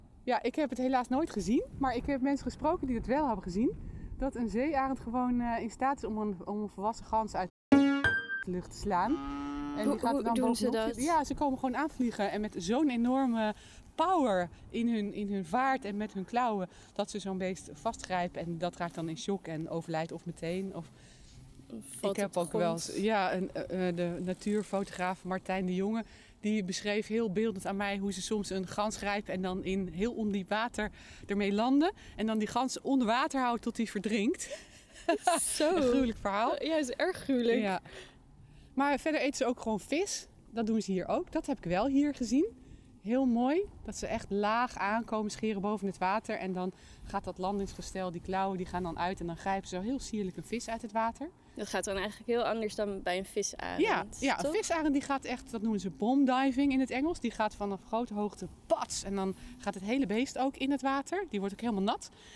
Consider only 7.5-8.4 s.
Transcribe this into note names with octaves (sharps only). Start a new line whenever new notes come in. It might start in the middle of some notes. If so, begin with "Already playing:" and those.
C#4
G6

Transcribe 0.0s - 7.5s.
Ja, ik heb het helaas nooit gezien, maar ik heb mensen gesproken die het wel hebben gezien. Dat een zeearend gewoon eh, in staat is om een, om een volwassen gans uit